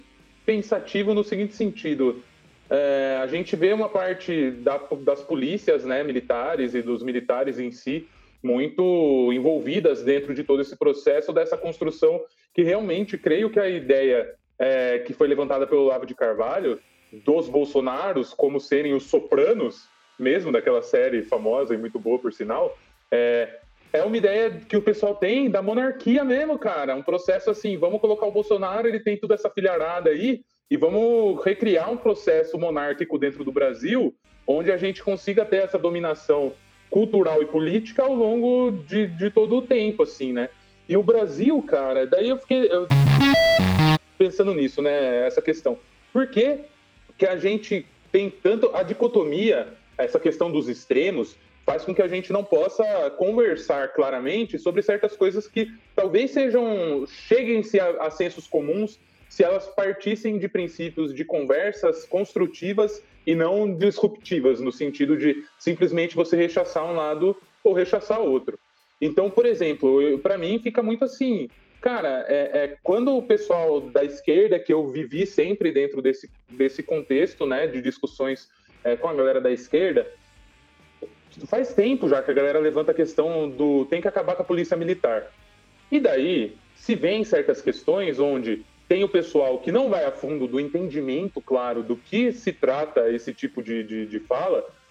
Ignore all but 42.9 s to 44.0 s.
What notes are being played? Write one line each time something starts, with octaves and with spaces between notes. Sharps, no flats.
C#3
C#2
C#4
E5
F#2
D#3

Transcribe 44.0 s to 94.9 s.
pensando nisso, né? Essa questão. Por que, que a gente tem tanto a dicotomia essa questão dos extremos faz com que a gente não possa conversar claramente sobre certas coisas que talvez sejam cheguem-se a, a sensos comuns se elas partissem de princípios de conversas construtivas e não disruptivas, no sentido de simplesmente você rechaçar um lado ou rechaçar outro. Então, por exemplo, para mim fica muito assim, cara, é, é, quando o pessoal da esquerda, que eu vivi sempre dentro desse, desse contexto, né, de discussões é, com a galera da esquerda, faz tempo já que a galera levanta a questão do tem que acabar com a polícia militar. E daí se vê certas questões onde tem o pessoal que não vai a fundo do entendimento, claro, do que se trata esse tipo de, de, de fala,